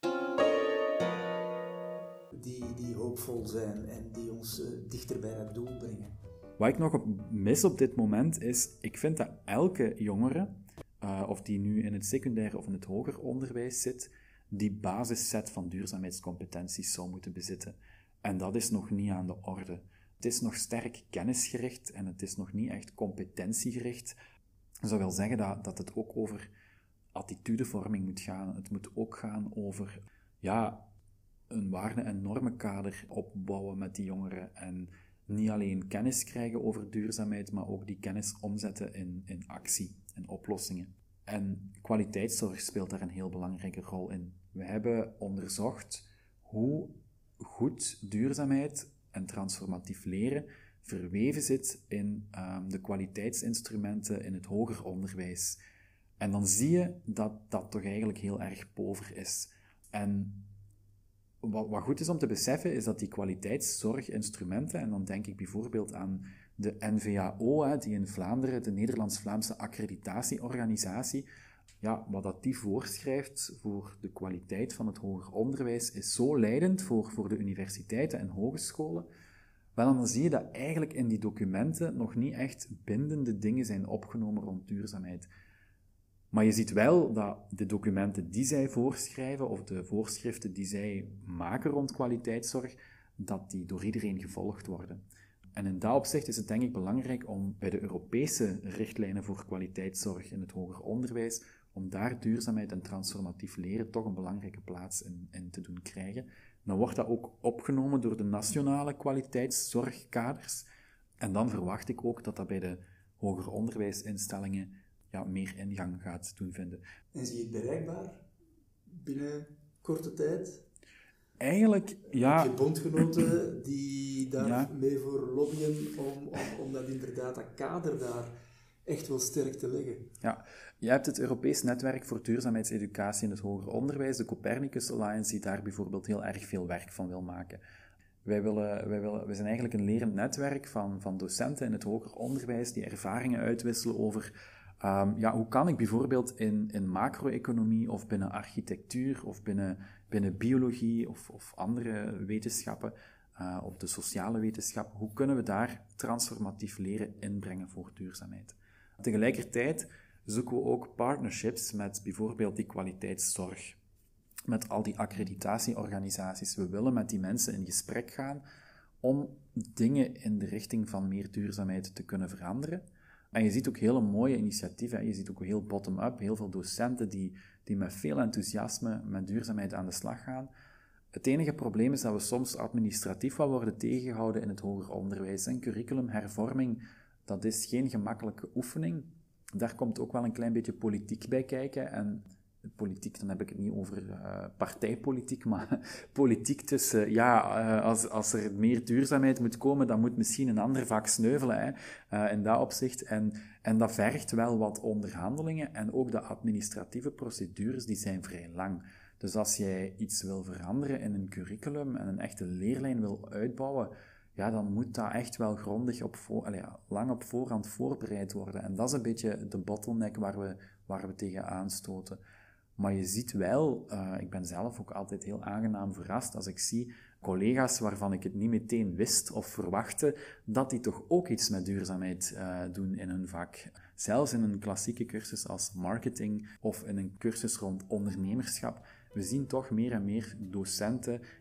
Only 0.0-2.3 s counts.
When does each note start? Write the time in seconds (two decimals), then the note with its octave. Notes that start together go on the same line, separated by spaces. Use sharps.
0.03 C4 C#4 F4
0.38 D4 A4 A#4 C#5 D#5
1.00 F3 A#4 B4 F#5